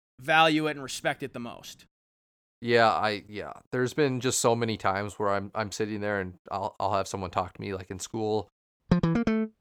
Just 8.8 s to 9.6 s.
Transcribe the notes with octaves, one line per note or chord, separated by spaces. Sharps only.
F3
E3
A#3
A3